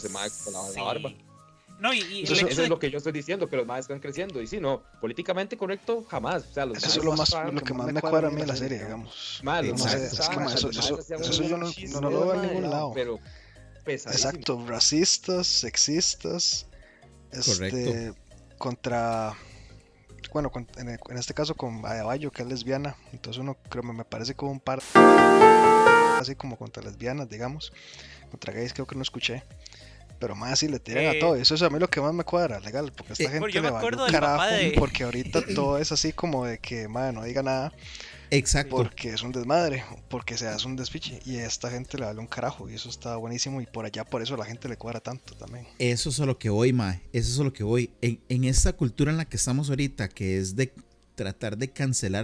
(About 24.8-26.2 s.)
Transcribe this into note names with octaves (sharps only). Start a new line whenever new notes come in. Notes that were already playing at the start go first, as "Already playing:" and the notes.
F3 A#3 D#4 G4
G4
A4
A4
A#4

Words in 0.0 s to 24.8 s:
ese madre con la, barba. No, y, Eso- hecho Eso de es lo que yo estoy diciendo, que los madres están creciendo. Y sí, no, políticamente correcto, jamás. O sea, los Eso es lo más lo que más me cuadra a mí de la serie, digamos. Es que, mae, eso- eso- yo no- no lo veo en ningún lado. Pero pesadísimo. Exacto, racistas, sexistas, este, Correcto. contra, bueno, con- en, en este caso con Adebayo, que es lesbiana, entonces uno creo me me parece como un par